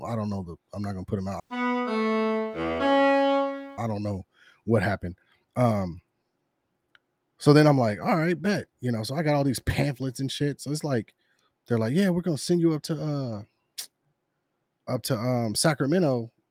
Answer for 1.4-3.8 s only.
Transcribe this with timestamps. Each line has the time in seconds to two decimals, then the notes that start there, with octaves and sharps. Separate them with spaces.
1.51 B3
1.87 A3
2.55 E2
2.80 C#4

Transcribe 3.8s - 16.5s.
I don't know what happened. Um. So then I'm like, all right, bet. You know, so I got all these pamphlets and shit. So it's like, they're like, yeah, we're gonna send you up to uh up to um Sacramento